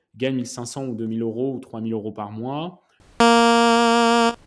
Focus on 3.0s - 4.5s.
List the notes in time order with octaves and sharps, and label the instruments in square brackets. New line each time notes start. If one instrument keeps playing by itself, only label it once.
[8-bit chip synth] A#3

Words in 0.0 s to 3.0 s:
gagne 1500 ou 2000 euros ou 3000 euros par mois.